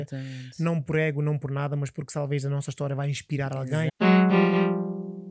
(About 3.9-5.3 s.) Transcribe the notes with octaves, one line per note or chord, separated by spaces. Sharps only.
F#3 G#3
F3 G3